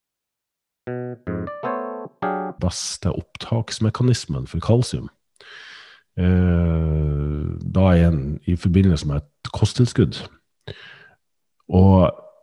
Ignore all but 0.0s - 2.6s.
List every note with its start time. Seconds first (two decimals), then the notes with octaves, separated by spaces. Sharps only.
0.87 B2
1.27 F2 G#2
1.47 D5
1.63 A3 B3 A4 C5 C#5
2.22 F#3 D4 G4 G#4 F5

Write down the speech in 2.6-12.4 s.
beste opptaksmekanismen for kalsium. Da igjen i forbindelse med et kosttilskudd. Og